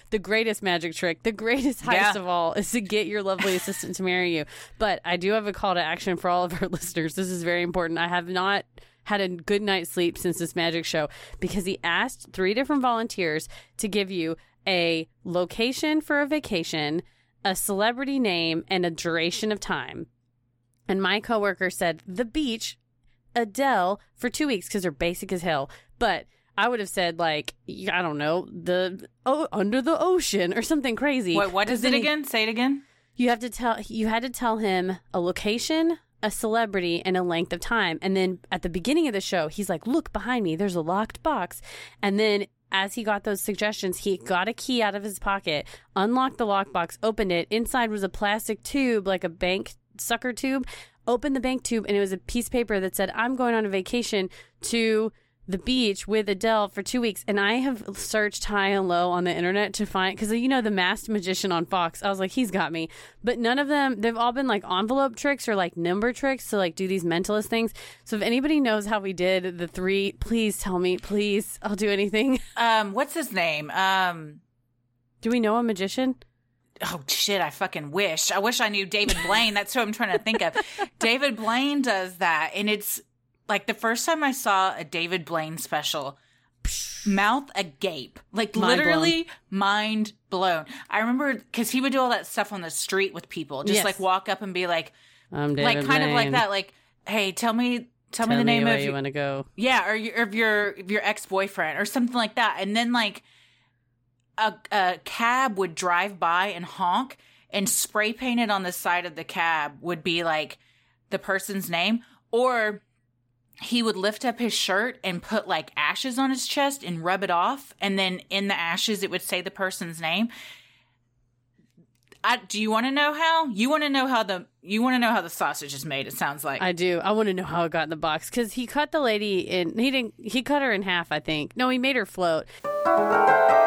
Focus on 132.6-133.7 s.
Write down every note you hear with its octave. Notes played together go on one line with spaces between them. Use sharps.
D5
E4 F#4
G#3
A4 A#4 G5
C5 E5 F#5 G5
D#5 E5 D6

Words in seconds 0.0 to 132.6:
The greatest magic trick the greatest heist Yeah. of all is to get your lovely assistant to marry you. But i do have a call to action for all of our listeners. This is very important. I have not had a good night's sleep since this magic show because he asked three different volunteers to give you a location for a vacation, a celebrity name, and a duration of time. And my coworker said the beach, Adele, for two weeks because they're basic as hell. But I would have said like I don't know the oh under the ocean or something crazy. What, what is it he- again? Say it again. you have to tell you had to tell him a location, a celebrity, and a length of time. And then at the beginning of the show, he's like, "Look behind me. There's a locked box." And then as he got those suggestions, he got a key out of his pocket, unlocked the lockbox, opened it. Inside was a plastic tube, like a bank sucker tube. Opened the bank tube, and it was a piece of paper that said, "I'm going on a vacation to." The beach with Adele for two weeks, and I have searched high and low on the internet to find because you know the masked magician on Fox. I was like, he's got me, but none of them. They've all been like envelope tricks or like number tricks to like do these mentalist things. So if anybody knows how we did the three, please tell me. Please, I'll do anything. Um, what's his name? Um, Do we know a magician? oh shit, I fucking wish. I wish I knew David Blaine. That's who I'm trying to think of. David Blaine does that. And it's like the first time I saw a David Blaine special, mouth agape. Like Mind literally mind blown. I remember because he would do all that stuff on the street with people. Just Yes. like walk up and be like, Um, David like kind of like that. Like, hey, tell me, tell, Tell me the name of you want to go. yeah, or your, of your of your ex boyfriend or something like that. And then like a, a cab would drive by and honk, and spray painted on the side of the cab would be like the person's name, or he would lift up his shirt and put like ashes on his chest and rub it off, and then in the ashes it would say the person's name. I, do you want to know how? You want to know how the you want to know how the sausage is made? It sounds like I do. I want to know how it got in the box because he cut the lady in. He didn't. He cut her in half. I think. No, he made her float.